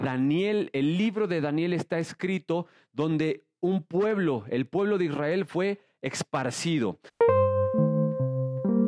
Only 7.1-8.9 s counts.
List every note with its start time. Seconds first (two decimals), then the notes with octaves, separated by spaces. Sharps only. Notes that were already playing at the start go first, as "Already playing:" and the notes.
7.21 A#4
7.28 G2 C5
7.74 D#3 A3
8.20 C3
8.65 G3 A#3